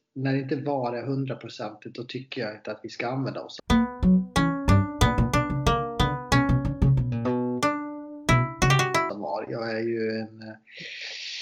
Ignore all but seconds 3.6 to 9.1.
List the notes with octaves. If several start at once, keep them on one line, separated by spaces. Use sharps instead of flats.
A#3 B3
F#3
E3 C#4
G2 D4
A#2 B3
A#2
B2 D4
C#3
D3 A#3
D3 B3
B2 C#4
B2
D3
C#3
B2
A#2
B2
D4
B2 E4
C#3 F#4
G4
F#4
E4